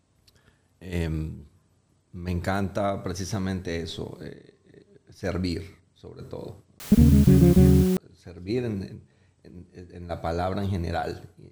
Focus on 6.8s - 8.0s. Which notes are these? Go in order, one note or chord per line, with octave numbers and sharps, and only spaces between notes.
G#3
D#2 C#3 A#3
G#3
D#2 C#3 F#3
F3
D#2 C#3 F#3